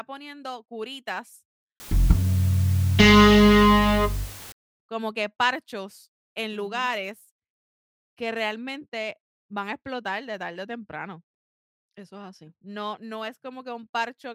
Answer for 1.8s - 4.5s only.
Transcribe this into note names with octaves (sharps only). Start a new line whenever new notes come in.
F1
F#2 C3
G1 G#3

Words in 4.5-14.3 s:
como que parchos en lugares que realmente van a explotar de tarde o temprano. Eso es así. No, no es como que un parcho